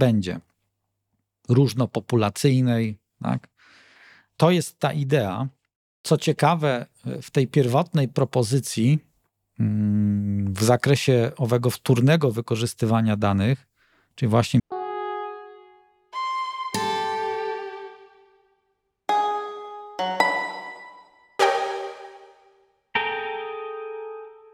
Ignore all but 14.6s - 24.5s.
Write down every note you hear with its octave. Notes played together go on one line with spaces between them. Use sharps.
F#4 G#4
C6
G4 A4
G#4
F#3
B5
G4 A#4 C#5 D#5 G5
G#4 A4 G5 A#5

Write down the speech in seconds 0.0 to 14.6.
będzie różnopopulacyjnej. Tak? To jest ta idea. Co ciekawe, w tej pierwotnej propozycji mm, w zakresie owego wtórnego wykorzystywania danych, czyli właśnie